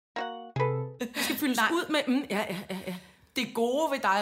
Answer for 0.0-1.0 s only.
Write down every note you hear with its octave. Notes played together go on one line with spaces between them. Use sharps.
A#3 F#4 F#5
C3 G#4 A4 B4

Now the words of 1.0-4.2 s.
Det skal fyldes Nej. ud med, mm, ja, ja, ja, ja. Det gode ved dig